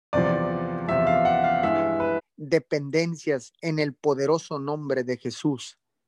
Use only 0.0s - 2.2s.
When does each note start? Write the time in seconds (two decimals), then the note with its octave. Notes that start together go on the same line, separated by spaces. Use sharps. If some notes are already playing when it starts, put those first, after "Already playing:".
0.13 E2 C3 F3 D5
0.88 E2 C3 F3 E5
1.07 F5
1.25 F#5
1.44 F5
1.63 G2 E3 G#3 E5
2.00 B4